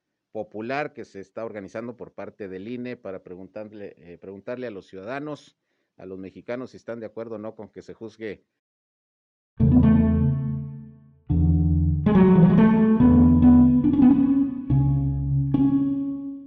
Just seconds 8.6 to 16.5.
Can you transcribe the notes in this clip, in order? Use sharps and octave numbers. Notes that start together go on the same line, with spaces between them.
E2 C#3 A3
B3
A3
E2 D3
G#3
F#3
E3
F#3
G#3
A3
E2 D3 B3
B3
D4
C#4
B3
C#4
C#2 C#3 C#4
C#4